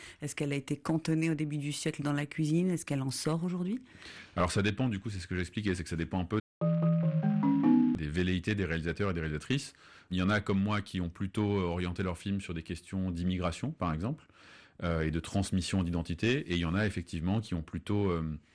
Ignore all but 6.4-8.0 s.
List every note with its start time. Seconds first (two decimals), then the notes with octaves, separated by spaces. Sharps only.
6.61 E3
6.82 E3
7.03 D#3
7.23 G#3
7.43 C#4
7.63 B3 D#4